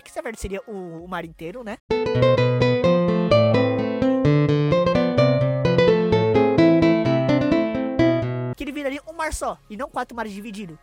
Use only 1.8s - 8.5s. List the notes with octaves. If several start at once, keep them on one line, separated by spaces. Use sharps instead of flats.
B3 A4
B4
B2
C5
B2 B4
B3 B4
F3 C5
A3
A2 D5
C4 B4
A3
C4
D3
D3
F3 C5
C5
B3 D5
C3 D5
C3
F3 B4
B4
A3 A4
A2 A4
C4 G#4
E3 E4
A3 E4
C3 E4
C4 D4
D4
A3 E4
C4
B2 E4
B2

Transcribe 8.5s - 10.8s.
Que ele viraria um mar só e não quatro mares divididos.